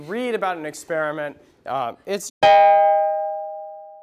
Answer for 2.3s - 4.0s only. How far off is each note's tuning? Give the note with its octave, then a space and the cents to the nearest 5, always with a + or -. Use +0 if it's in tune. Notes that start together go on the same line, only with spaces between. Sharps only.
D#5 +0 G5 +40